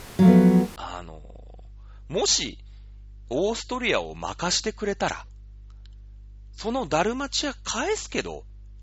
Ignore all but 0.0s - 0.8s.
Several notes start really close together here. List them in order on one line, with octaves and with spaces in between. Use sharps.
F#3 F3 A3 B3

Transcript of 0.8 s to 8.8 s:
あの、もし、オーストリアを任してくれたら、そのダルマチア返すけど、